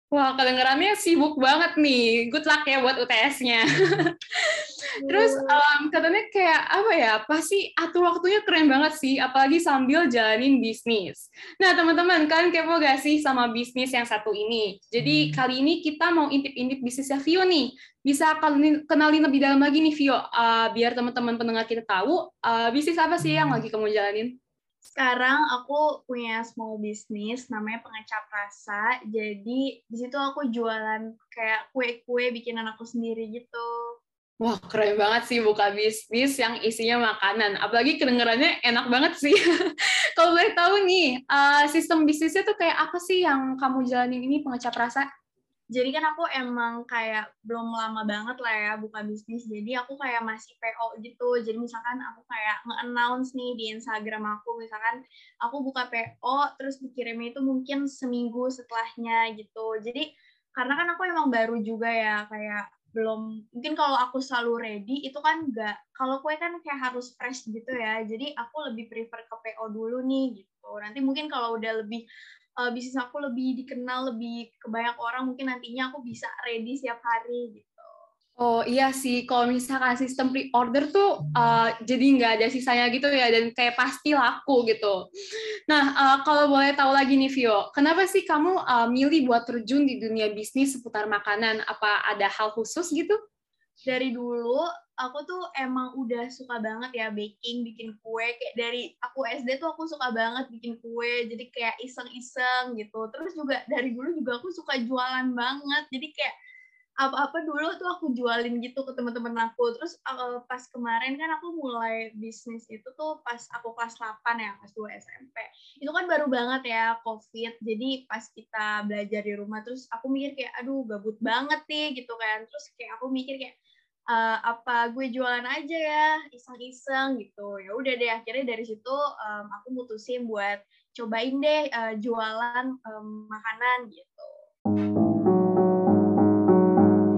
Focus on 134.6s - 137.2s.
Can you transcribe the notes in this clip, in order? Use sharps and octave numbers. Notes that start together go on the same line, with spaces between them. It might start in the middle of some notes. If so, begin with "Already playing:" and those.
G#2
A1
F#3
F#3
G#2
G#2
F#3
G#2